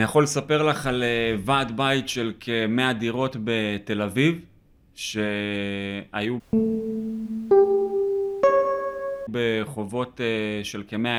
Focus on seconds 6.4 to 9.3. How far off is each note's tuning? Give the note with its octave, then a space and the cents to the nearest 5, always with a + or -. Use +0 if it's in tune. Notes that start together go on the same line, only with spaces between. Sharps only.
A3 +10
G4 +15
C#5 -10